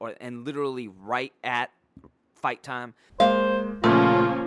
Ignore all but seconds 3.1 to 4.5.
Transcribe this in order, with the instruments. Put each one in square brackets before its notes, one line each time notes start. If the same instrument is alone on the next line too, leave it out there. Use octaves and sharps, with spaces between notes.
[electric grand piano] G#3 A#3 [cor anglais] C5 [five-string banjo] F5
[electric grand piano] A#2 C#3 [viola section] F3 A#3 C#4 [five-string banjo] A3 [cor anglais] F4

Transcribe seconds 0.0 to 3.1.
or and literally right at fight time.